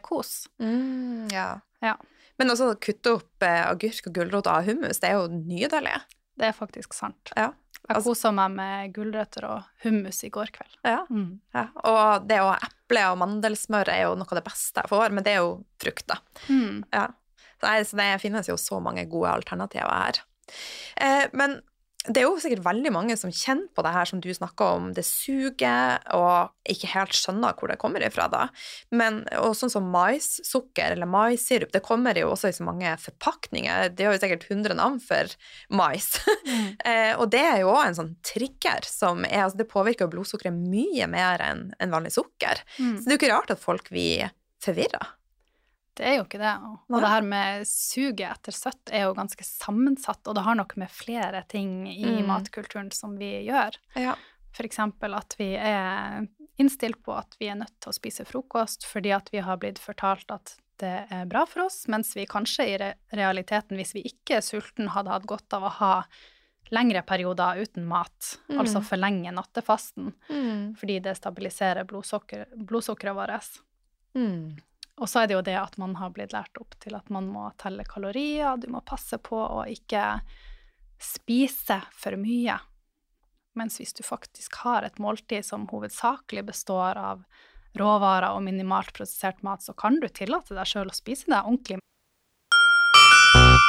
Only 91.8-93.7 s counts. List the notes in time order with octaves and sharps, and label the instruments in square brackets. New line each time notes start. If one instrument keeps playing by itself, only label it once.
[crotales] F6
D6 E6 D7
F#6
[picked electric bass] B1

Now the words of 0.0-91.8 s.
kos. Mm, ja. Ja. Men også å kutte opp eh, agurk og gulrot av hummus, det er jo nydelig. Det er faktisk sant. Ja. Jeg Altså- kosa meg med gulrøtter og hummus i går kveld. Ja. Mm. ja. Og det å ha eple og mandelsmør er jo noe av det beste jeg får, men det er jo frukt, da. Mm. Ja. Så, nei, så det finnes jo så mange gode alternativer her. Eh, men det er jo sikkert veldig mange som kjenner på det her som du snakker om, det suger, og ikke helt skjønner hvor det kommer ifra, da. Men, og sånn som maissukker eller maissirup, det kommer jo også i så mange forpakninger. Det har jo sikkert 100 navn for mais. Mm. eh, og det er jo òg en sånn trigger som er, altså det påvirker blodsukkeret mye mer enn en vanlig sukker. Mm. Så det er jo ikke rart at folk blir forvirra. Det er jo ikke det. Og det her med suget etter søtt er jo ganske sammensatt, og det har nok med flere ting i Mm. matkulturen som vi gjør. Ja. Eksempel at vi er innstilt på at vi er nødt til å spise frokost fordi at vi har blitt fortalt at det er bra for oss, mens vi kanskje i realiteten, hvis vi ikke er sulten, hadde hatt godt av å ha lengre perioder uten mat, Mm. altså forlenge nattefasten, Mm. fordi det stabiliserer blodsukker, blodsukkeret vårt. Mm. Og så er det jo det at man har blitt lært opp til at man må telle kalorier, du må passe på å ikke spise for mye. Mens hvis du faktisk har et måltid som hovedsakelig består av råvarer og minimalt prosessert mat, så kan du tillate deg sjøl å spise deg ordentlig